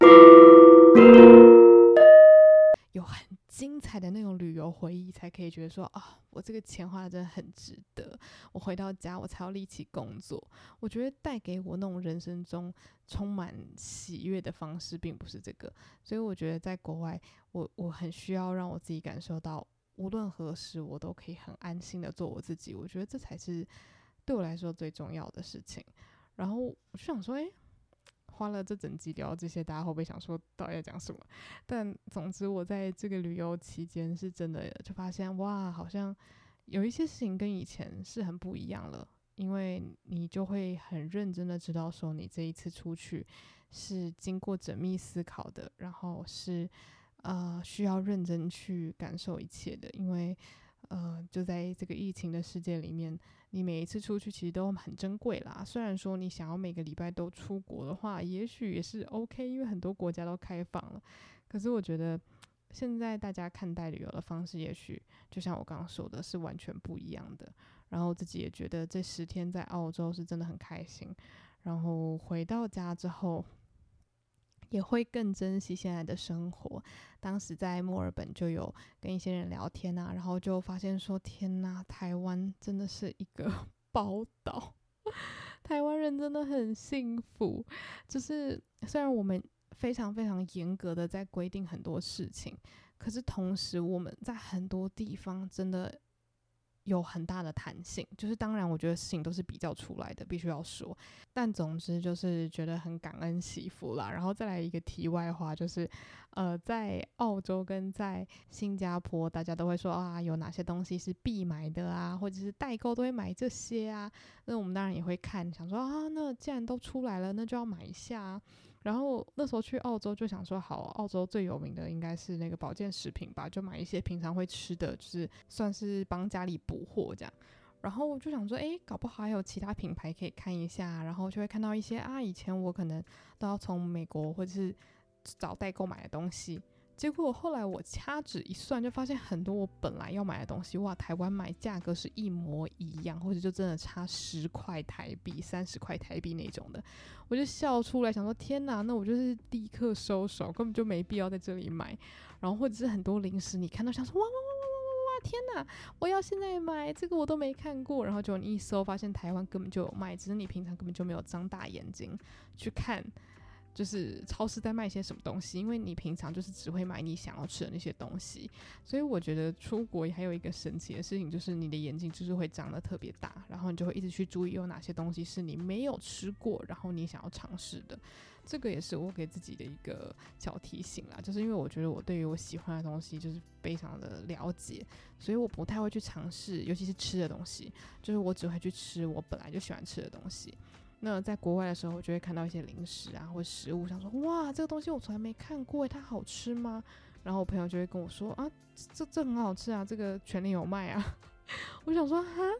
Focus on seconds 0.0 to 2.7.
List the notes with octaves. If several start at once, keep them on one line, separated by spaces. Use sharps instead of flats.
E4 F4 B4 D6
A#3 F#4 A#4 B4
F4 A#4
D#5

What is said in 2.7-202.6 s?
有很精彩的那种旅游回忆，才可以觉得说啊，我这个钱花的真的很值得。我回到家，我才要力气工作。我觉得带给我那种人生中充满喜悦的方式，并不是这个。所以我觉得在国外，我我很需要让我自己感受到，无论何时我都可以很安心的做我自己。我觉得这才是对我来说最重要的事情。然后我就想说，诶。花了这整集聊这些，大家会不会想说到底要讲什么？但总之，我在这个旅游期间是真的就发现，哇，好像有一些事情跟以前是很不一样了。因为你就会很认真的知道说，你这一次出去是经过缜密思考的，然后是呃需要认真去感受一切的。因为呃，就在这个疫情的世界里面，你每一次出去其实都很珍贵啦。虽然说你想要每个礼拜都出国的话，也许也是 OK，因为很多国家都开放了。可是我觉得现在大家看待旅游的方式，也许就像我刚刚说的，是完全不一样的。然后自己也觉得这十天在澳洲是真的很开心。然后回到家之后，也会更珍惜现在的生活。当时在墨尔本就有跟一些人聊天啊，然后就发现说：“天哪，台湾真的是一个宝岛，台湾人真的很幸福。就是虽然我们非常非常严格的在规定很多事情，可是同时我们在很多地方真的。”有很大的弹性，就是当然，我觉得事情都是比较出来的，必须要说。但总之就是觉得很感恩惜福啦。然后再来一个题外话，就是呃，在澳洲跟在新加坡，大家都会说啊，有哪些东西是必买的啊，或者是代购都会买这些啊。那我们当然也会看，想说啊，那既然都出来了，那就要买一下。然后那时候去澳洲就想说，好，澳洲最有名的应该是那个保健食品吧，就买一些平常会吃的，就是算是帮家里补货这样。然后我就想说，诶，搞不好还有其他品牌可以看一下，然后就会看到一些啊，以前我可能都要从美国或者是找代购买的东西。结果后来我掐指一算，就发现很多我本来要买的东西，哇，台湾买价格是一模一样，或者就真的差十块台币、三十块台币那种的，我就笑出来，想说天哪，那我就是立刻收手，根本就没必要在这里买。然后或者是很多零食，你看到想说哇哇哇哇哇哇哇，天哪，我要现在买这个我都没看过，然后就你一搜发现台湾根本就有卖，只是你平常根本就没有张大眼睛去看。就是超市在卖些什么东西，因为你平常就是只会买你想要吃的那些东西，所以我觉得出国还有一个神奇的事情，就是你的眼睛就是会长得特别大，然后你就会一直去注意有哪些东西是你没有吃过，然后你想要尝试的。这个也是我给自己的一个小提醒啦，就是因为我觉得我对于我喜欢的东西就是非常的了解，所以我不太会去尝试，尤其是吃的东西，就是我只会去吃我本来就喜欢吃的东西。那在国外的时候，我就会看到一些零食啊，或食物，想说哇，这个东西我从来没看过，它好吃吗？然后我朋友就会跟我说啊，这这很好吃啊，这个全里有卖啊。我想说哈。